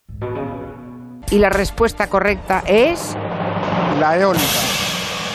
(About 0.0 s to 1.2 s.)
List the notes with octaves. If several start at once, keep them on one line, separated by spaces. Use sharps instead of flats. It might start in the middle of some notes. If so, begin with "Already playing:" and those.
G#2
B2
C#3
C#3
B2